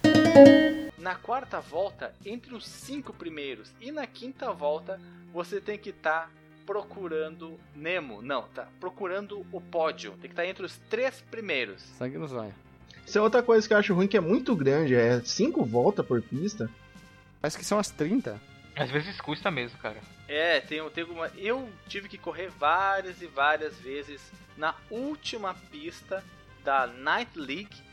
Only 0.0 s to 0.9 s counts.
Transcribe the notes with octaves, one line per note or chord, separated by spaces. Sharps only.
D#4
D#4
E4
C#4
D#4